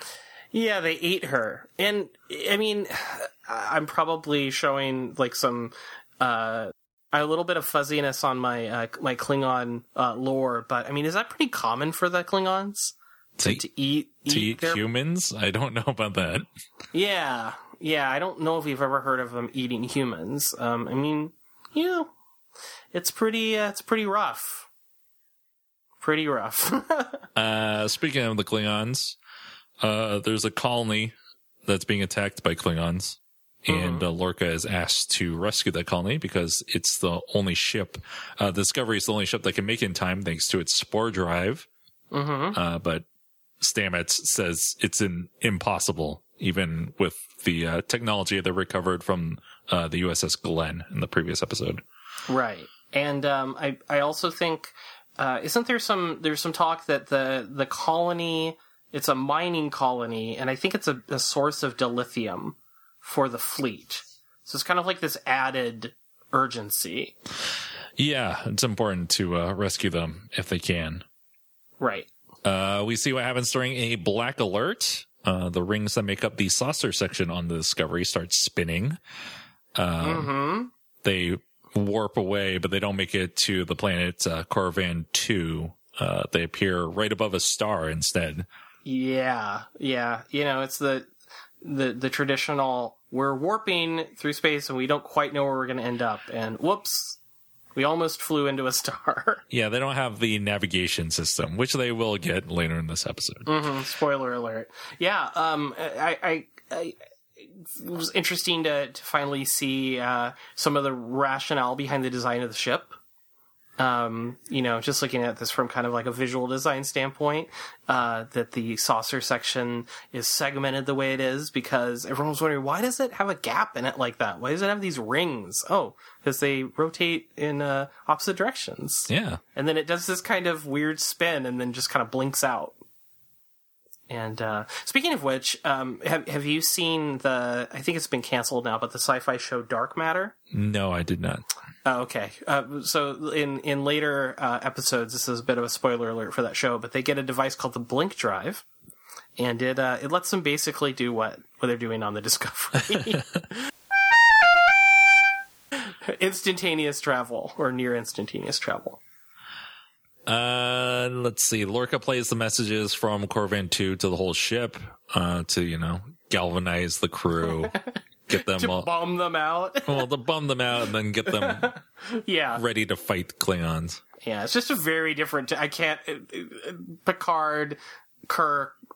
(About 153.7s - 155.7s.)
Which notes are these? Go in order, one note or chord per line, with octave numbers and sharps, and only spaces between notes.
G5
A#5
A5
F5
F5
G5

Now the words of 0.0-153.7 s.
Yeah, they ate her. And I mean, I'm probably showing like some uh a little bit of fuzziness on my uh, my Klingon uh, lore, but I mean, is that pretty common for the Klingons To, to eat to eat their humans? I don't know about that. Yeah, yeah. I don't know if we've ever heard of them eating humans. Um, I mean, you know, it's pretty. Uh, it's pretty rough. Pretty rough. Uh, speaking of the Klingons, uh, there's a colony that's being attacked by Klingons. And uh, Lorca is asked to rescue that colony because it's the only ship. Uh, Discovery is the only ship that can make it in time thanks to its spore drive. mm-hmm. Uh, but Stamets says it's an impossible, even with the uh, technology that recovered from uh, the USS Glenn in the previous episode. Right. And um, I I also think uh, isn't there some there's some talk that the the colony it's a mining colony and I think it's a, a source of dilithium for the fleet. So it's kind of like this added urgency. Yeah, it's important to uh, rescue them if they can. Right. Uh, we see what happens during a black alert. Uh, the rings that make up the saucer section on the Discovery start spinning. Mm-hmm. They warp away, but they don't make it to the planet uh, Corvan 2. Uh, they appear right above a star instead. Yeah, yeah. You know, it's the the the traditional we're warping through space and we don't quite know where we're going to end up and whoops, we almost flew into a star. Yeah, they don't have the navigation system, which they will get later in this episode. Mhm, Spoiler alert. Yeah, um I I, I it was interesting to to finally see uh some of the rationale behind the design of the ship. Um, you know, just looking at this from kind of like a visual design standpoint, uh, that the saucer section is segmented the way it is because everyone was wondering why does it have a gap in it like that? Why does it have these rings? Oh, because they rotate in uh, opposite directions, Yeah. and then it does this kind of weird spin and then just kind of blinks out. And uh, speaking of which, um, have have you seen the? I think it's been canceled now, but the sci-fi show Dark Matter. No, I did not. Oh, okay. Uh, so in in later uh, episodes, this is a bit of a spoiler alert for that show, but they get a device called the Blink Drive, and it uh, it lets them basically do what what they're doing on the Discovery,